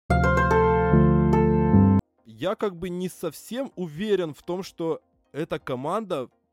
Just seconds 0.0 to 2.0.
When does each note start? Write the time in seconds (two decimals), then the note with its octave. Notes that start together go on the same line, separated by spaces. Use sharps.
0.09 D2 C3 F3 F5
0.23 C5
0.37 C5
0.51 A4
0.92 D2 D3 F3 A3 F4
1.33 A4
1.73 G2 G3 C4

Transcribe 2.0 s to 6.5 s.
я как бы не совсем уверен в том, что эта команда